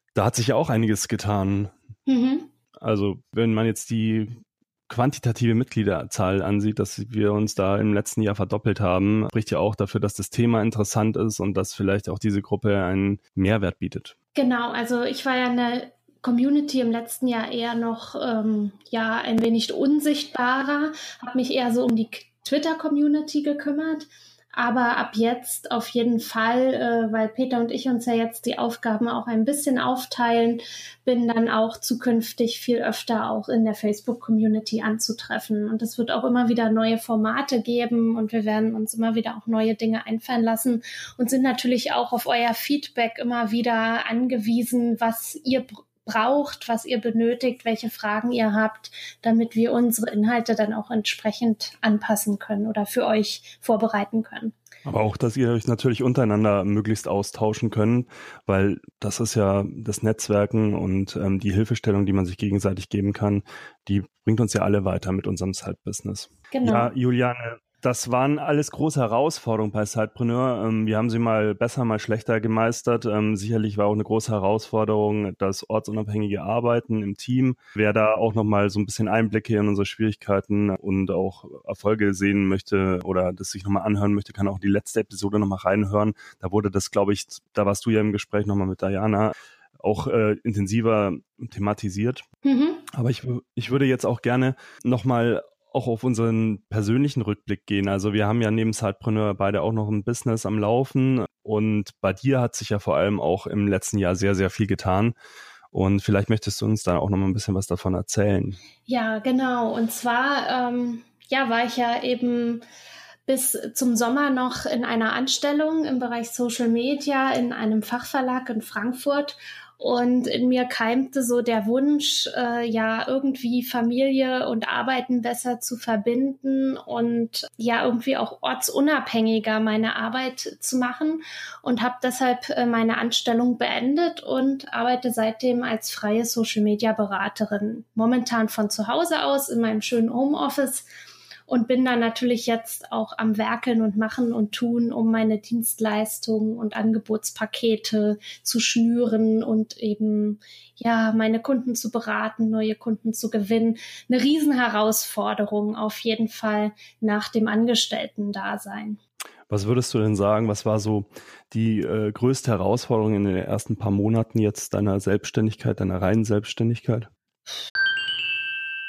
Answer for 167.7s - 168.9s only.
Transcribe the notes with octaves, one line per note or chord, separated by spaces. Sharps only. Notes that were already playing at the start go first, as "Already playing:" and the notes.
G6
G7
F7
F#7
E7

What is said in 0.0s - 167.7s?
da hat sich ja auch einiges getan. Mhm. Also wenn man jetzt die quantitative Mitgliederzahl ansieht, dass wir uns da im letzten Jahr verdoppelt haben, spricht ja auch dafür, dass das Thema interessant ist und dass vielleicht auch diese Gruppe einen Mehrwert bietet. Genau, also ich war ja in der Community im letzten Jahr eher noch ähm, ja ein wenig unsichtbarer, habe mich eher so um die Twitter-Community gekümmert. Aber ab jetzt auf jeden Fall, äh, weil Peter und ich uns ja jetzt die Aufgaben auch ein bisschen aufteilen, bin dann auch zukünftig viel öfter auch in der Facebook-Community anzutreffen. Und es wird auch immer wieder neue Formate geben und wir werden uns immer wieder auch neue Dinge einfallen lassen und sind natürlich auch auf euer Feedback immer wieder angewiesen, was ihr braucht, was ihr benötigt, welche Fragen ihr habt, damit wir unsere Inhalte dann auch entsprechend anpassen können oder für euch vorbereiten können. Aber auch, dass ihr euch natürlich untereinander möglichst austauschen könnt, weil das ist ja das Netzwerken und ähm, die Hilfestellung, die man sich gegenseitig geben kann, die bringt uns ja alle weiter mit unserem Side-Business. Genau. Ja, Juliane, das waren alles große Herausforderungen bei Sidepreneur. Ähm, wir haben sie mal besser, mal schlechter gemeistert. Ähm, sicherlich war auch eine große Herausforderung das ortsunabhängige Arbeiten im Team. Wer da auch nochmal so ein bisschen Einblicke in unsere Schwierigkeiten und auch Erfolge sehen möchte oder das sich nochmal anhören möchte, kann auch die letzte Episode nochmal reinhören. Da wurde das, glaube ich, da warst du ja im Gespräch nochmal mit Diana, auch äh, intensiver thematisiert. Mhm. Aber ich, ich würde jetzt auch gerne nochmal auch auf unseren persönlichen Rückblick gehen. Also wir haben ja neben Sidepreneur beide auch noch ein Business am Laufen und bei dir hat sich ja vor allem auch im letzten Jahr sehr, sehr viel getan. Und vielleicht möchtest du uns da auch noch mal ein bisschen was davon erzählen. Ja, genau. Und zwar, ähm, ja, war ich ja eben bis zum Sommer noch in einer Anstellung im Bereich Social Media in einem Fachverlag in Frankfurt und in mir keimte so der Wunsch, äh, ja, irgendwie Familie und Arbeiten besser zu verbinden und ja, irgendwie auch ortsunabhängiger meine Arbeit zu machen und habe deshalb äh, meine Anstellung beendet und arbeite seitdem als freie Social-Media-Beraterin. Momentan von zu Hause aus in meinem schönen Homeoffice und bin dann natürlich jetzt auch am Werkeln und Machen und Tun, um meine Dienstleistungen und Angebotspakete zu schnüren und eben ja meine Kunden zu beraten, neue Kunden zu gewinnen. Eine Riesenherausforderung auf jeden Fall nach dem Angestellten-Dasein. Was würdest du denn sagen, was war so die äh, größte Herausforderung in den ersten paar Monaten jetzt deiner Selbstständigkeit, deiner reinen Selbstständigkeit?